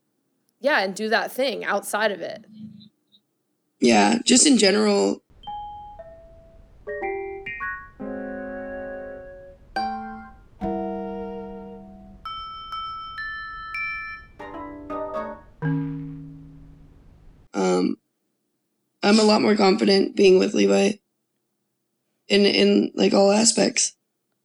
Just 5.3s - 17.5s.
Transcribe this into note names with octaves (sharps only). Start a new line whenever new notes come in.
G#5 G7
E5
G#4 D5 A#6
F4 G4 G5 B6 C7 D7
A#6 C7 D7 D#7 F7
C#6 F#6 G#6 A#6
G#3 C4 F#4 C#5
A3 G5 C6 F6 G6
G3 E4 A#4 E5 F#5
E6
E6
A6
D7
G2 D4 F4 G#4 A#5
E4
B3 D4 D#4 G4 D#5
A3 D4 D#4 F#4 C#5
D#3 C#4